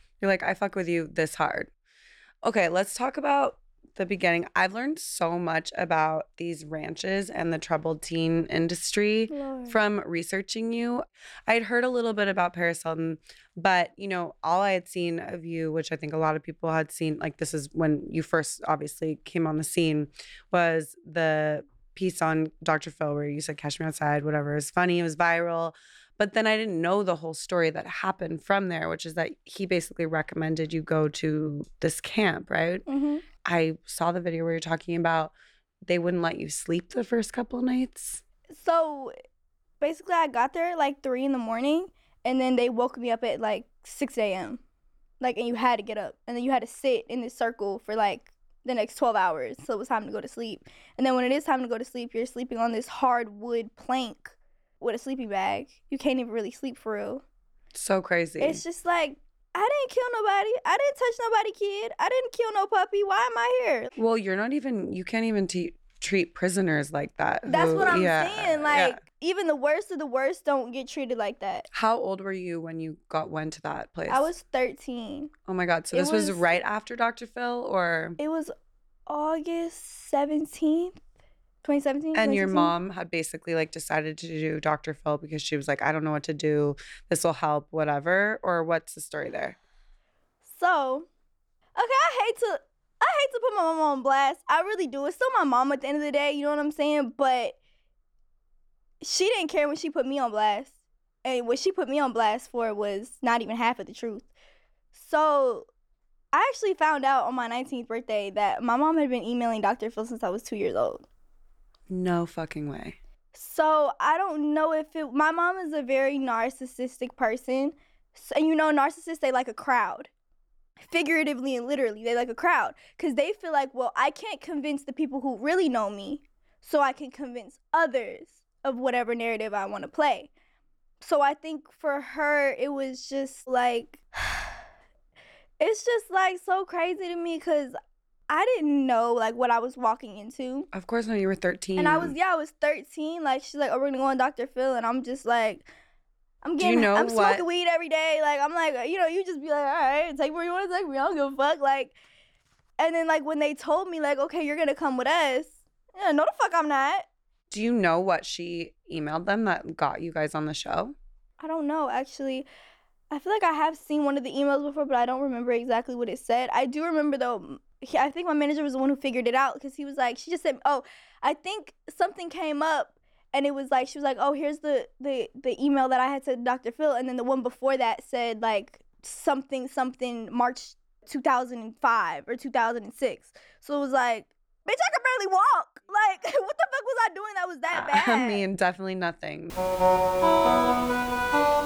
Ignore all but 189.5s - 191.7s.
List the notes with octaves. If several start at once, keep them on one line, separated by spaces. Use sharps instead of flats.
F#3
F#3
F#3
E4
B3
B3
B4
B4
D4